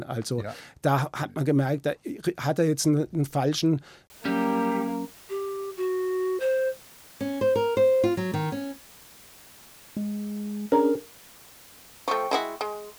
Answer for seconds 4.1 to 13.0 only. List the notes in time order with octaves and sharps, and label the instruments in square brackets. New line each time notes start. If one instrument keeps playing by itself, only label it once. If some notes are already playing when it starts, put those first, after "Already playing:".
[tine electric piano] F#3 C#4 [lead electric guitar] G3 G4 [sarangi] A#3
[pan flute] G4
F#4
C5
[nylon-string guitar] C#4
C5
A#4
C5
F4
F#3
D#3
C#4
[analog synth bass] G#3
[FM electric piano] C#4 D4 G#4 [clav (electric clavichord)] A#4
[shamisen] F3 A3 [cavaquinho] G5 C#6
[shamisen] G#3 E4 F#4
G#3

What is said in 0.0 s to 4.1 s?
Also ja. da hat man gemerkt, da hat er jetzt einen, einen falschen